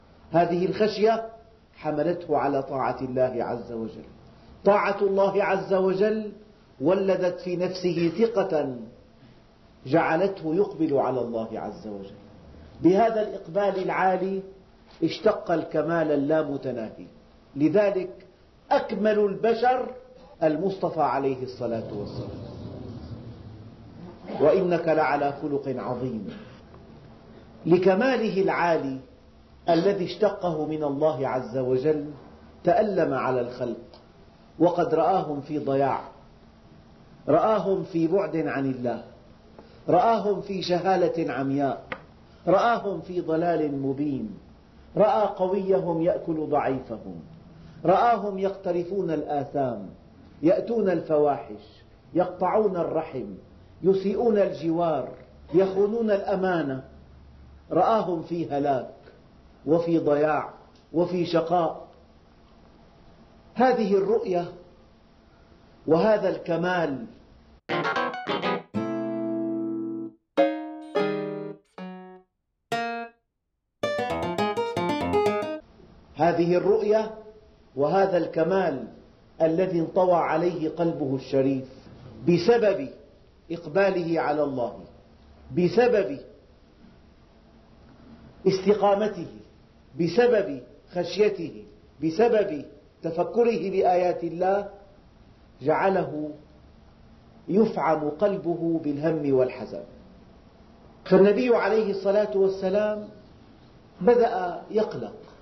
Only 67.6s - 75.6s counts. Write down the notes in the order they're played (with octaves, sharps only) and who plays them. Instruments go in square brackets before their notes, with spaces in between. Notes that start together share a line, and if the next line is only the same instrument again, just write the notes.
[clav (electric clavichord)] A#2 D#3 F3 D4 F4
A4 A#4 C#5 F5 G5
B3 E4 C5 C#5 G5
F#5
E2 G2 G#3 C#4 D#4
F3 G3 B3 G#4 B4
[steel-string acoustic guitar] C3 A3 A#3 E4
[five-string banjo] D#4 C#5 F5
D#3 G3 G#3 G#4 D5
F#3
[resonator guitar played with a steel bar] A#3
[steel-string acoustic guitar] D5
B3
E2
F3
G#3
A#4
F3
D4
F2
G#4
G#3
D#4